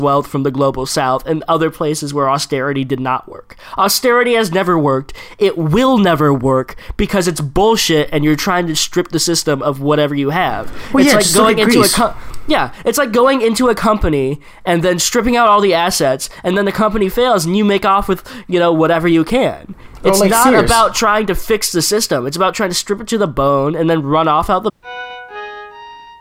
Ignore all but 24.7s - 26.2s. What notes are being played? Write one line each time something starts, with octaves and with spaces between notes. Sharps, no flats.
B4 F#5
G#4 D#5
A#5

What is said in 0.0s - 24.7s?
wealth from the global south and other places where austerity did not work. Austerity has never worked. It will never work because it's bullshit and you're trying to strip the system of whatever you have. Well, it's yeah, like just going into a Greece. co- yeah, it's like going into a company and then stripping out all the assets, and then the company fails, and you make off with you know whatever you can. Oh, it's like not Sears. about trying to fix the system. It's about trying to strip it to the bone and then run off out the